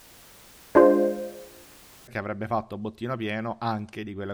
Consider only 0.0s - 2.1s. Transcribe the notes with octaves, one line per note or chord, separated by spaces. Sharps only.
G#3 D4 F4 C5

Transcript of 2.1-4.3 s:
che avrebbe fatto bottino pieno anche di quella